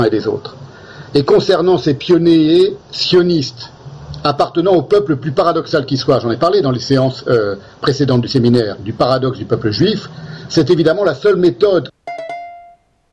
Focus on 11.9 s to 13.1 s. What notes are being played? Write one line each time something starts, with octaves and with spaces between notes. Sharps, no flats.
F5
E5
F5